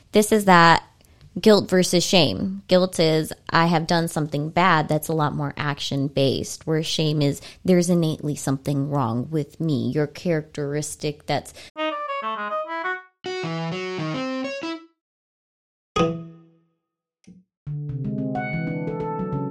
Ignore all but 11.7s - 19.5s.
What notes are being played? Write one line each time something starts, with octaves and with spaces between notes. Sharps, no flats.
D#4
D5
C#5
A3
G#3
D#5
E4
F#4
F#4
E3
F#3
D#3
C4
C#5
E4
E3 G#4
D3
C3
G#3
C4
F#5
E3
D4
A4
A4
F#3
C#3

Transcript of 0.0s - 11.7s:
This is that guilt versus shame. Guilt is I have done something bad that's a lot more action based, where shame is there's innately something wrong with me, your characteristic that's